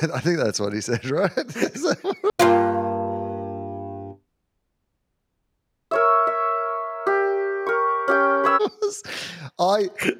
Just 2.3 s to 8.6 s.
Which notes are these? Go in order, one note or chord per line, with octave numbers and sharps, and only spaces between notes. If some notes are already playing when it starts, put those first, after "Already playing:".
G2 A#3 F4
A#4 C#5 E5
E5
G4
A#4 C#6
C#4 G4 G5
B4 C#5 E6